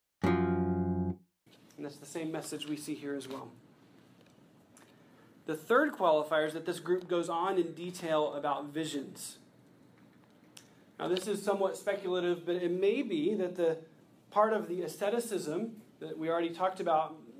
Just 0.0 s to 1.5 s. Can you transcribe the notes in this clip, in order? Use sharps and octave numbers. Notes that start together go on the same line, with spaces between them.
F#2 F3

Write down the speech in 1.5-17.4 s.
And that's the same message we see here as well. The third qualifier is that this group goes on in detail about visions. Now, this is somewhat speculative, but it may be that the part of the asceticism that we already talked about,